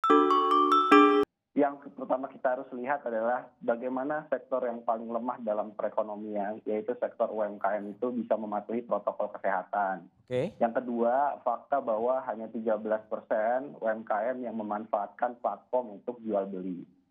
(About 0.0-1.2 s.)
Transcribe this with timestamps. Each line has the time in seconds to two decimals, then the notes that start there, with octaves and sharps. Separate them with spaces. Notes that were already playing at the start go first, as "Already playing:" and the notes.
0.04 E6
0.10 D4 F#4 A4 D6
0.31 C#6
0.51 D6
0.72 E6
0.92 D4 G#4 D6